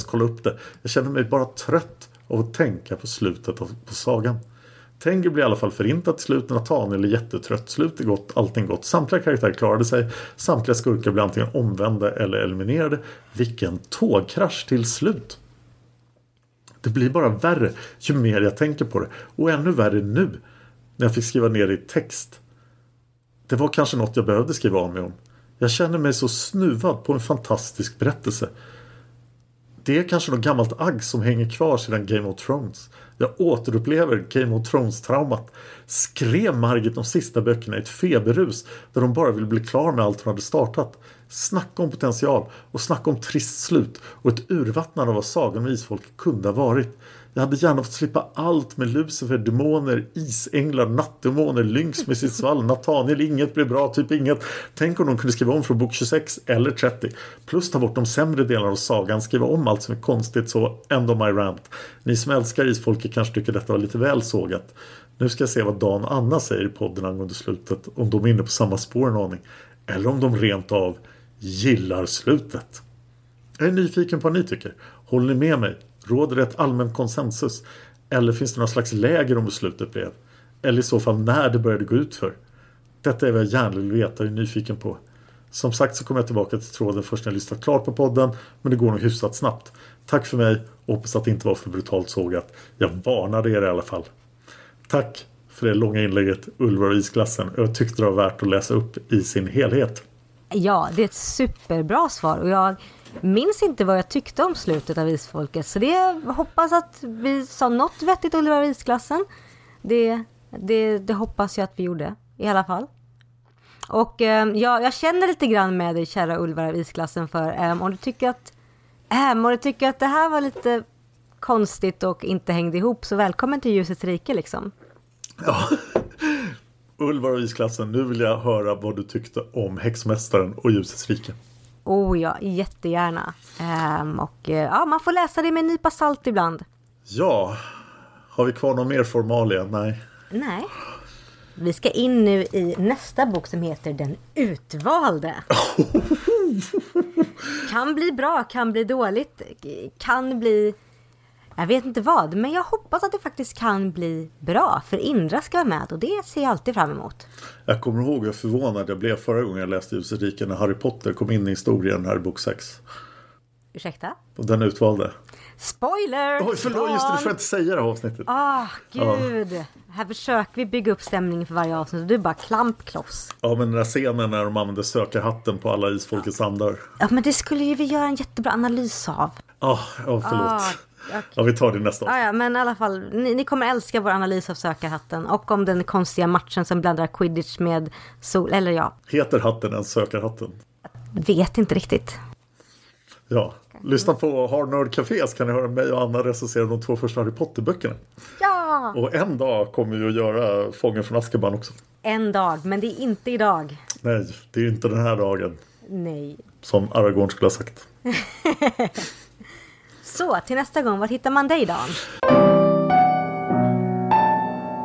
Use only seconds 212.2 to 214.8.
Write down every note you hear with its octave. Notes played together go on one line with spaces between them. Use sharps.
C5
C3 E3 G3 D5
F#5
B2 F#3
A5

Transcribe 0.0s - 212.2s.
kolla upp det. Jag känner mig bara trött av att tänka på slutet av, på sagan. Tenger blir i alla fall förintad till slut. Nathaniel är jättetrött. Slutet är gott, allting gott. Samtliga karaktärer klarade sig. Samtliga skurkar blir antingen omvända eller eliminerade. Vilken tågkrasch till slut! Det blir bara värre ju mer jag tänker på det. Och ännu värre nu. När jag fick skriva ner det i text. Det var kanske något jag behövde skriva av mig om. Jag känner mig så snuvad på en fantastisk berättelse. Det är kanske något gammalt agg som hänger kvar sedan Game of Thrones. Jag återupplever Game of Thrones-traumat. Skrev Margit de sista böckerna i ett feberrus där hon bara vill bli klar med allt hon hade startat. Snacka om potential och snacka om trist slut och ett urvattnande av vad Sagan om Isfolk kunde ha varit. Jag hade gärna fått slippa allt med Lucifer, demoner, isänglar, nattdemoner, lynx med sitt svall, Nathaniel, inget blev bra, typ inget. Tänk om de kunde skriva om från bok 26 eller 30. Plus ta bort de sämre delarna av sagan, skriva om allt som är konstigt så, end of my rant. Ni som älskar Isfolket kanske tycker detta var lite väl sågat. Nu ska jag se vad Dan och Anna säger i podden angående slutet, om de är inne på samma spår en aning. Eller om de rent av gillar slutet. Jag är nyfiken på vad ni tycker. Håller ni med mig? Råder det ett allmän konsensus? Eller finns det någon slags läger om beslutet blev? Eller i så fall när det började gå ut för? Detta är vad jag gärna vill veta och är nyfiken på. Som sagt så kommer jag tillbaka till tråden först när jag lyssnat klart på podden. Men det går nog hyfsat snabbt. Tack för mig och hoppas att det inte var för brutalt sågat. Jag varnade er i alla fall. Tack för det långa inlägget Ulvar och isklassen. Jag tyckte det var värt att läsa upp i sin helhet. Ja, det är ett superbra svar och jag minns inte vad jag tyckte om slutet av Isfolket. Så det hoppas att vi sa något vettigt Ulvar isklassen. Det, det, det hoppas jag att vi gjorde i alla fall. Och eh, jag, jag känner lite grann med dig kära Ulvar av isklassen för eh, om du tycker att eh, om du tycker att det här var lite konstigt och inte hängde ihop så välkommen till ljusets rike liksom. Ja. Ulvar och isklassen, nu vill jag höra vad du tyckte om Häxmästaren och Ljusets rike. Oh ja, jättegärna. Um, och uh, ja, man får läsa det med en nypa salt ibland. Ja, har vi kvar någon mer formalia? Nej. Nej. Vi ska in nu i nästa bok som heter Den utvalde. kan bli bra, kan bli dåligt, kan bli jag vet inte vad, men jag hoppas att det faktiskt kan bli bra. För Indra ska vara med och det ser jag alltid fram emot. Jag kommer ihåg hur förvånad jag blev förra gången jag läste Ljusets rike när Harry Potter kom in i historien här i bok 6. Ursäkta? Och den utvalde. Spoiler! Oj, förlåt, just det, du får inte säga det här avsnittet. Ah, gud. Ja. Här försöker vi bygga upp stämningen för varje avsnitt och du är bara klampkloss. Ja, men den där scenen när de använder sökarhatten på alla isfolkets ja. andar. Ja, men det skulle ju vi göra en jättebra analys av. Ah, ja, förlåt. Okay. Ja, vi tar det nästa ah, ja, men i alla fall, ni, ni, kommer älska vår analys av sökarhatten och om den konstiga matchen som blandar quidditch med sol, eller ja. Heter hatten ens sökarhatten? Vet inte riktigt. Ja, lyssna på Hard Nerd Café så kan ni höra mig och Anna recensera de två första Harry Potter-böckerna. Ja! Och en dag kommer vi att göra Fången från Azkaban också. En dag, men det är inte idag. Nej, det är inte den här dagen. Nej. Som Aragorn skulle ha sagt. så, till nästa gång, var hittar man dig Dan?